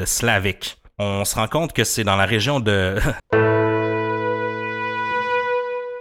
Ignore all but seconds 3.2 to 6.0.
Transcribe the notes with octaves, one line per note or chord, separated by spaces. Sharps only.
A2 A3 B4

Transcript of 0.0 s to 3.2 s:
Slavik on se rend compte que c'est dans la région de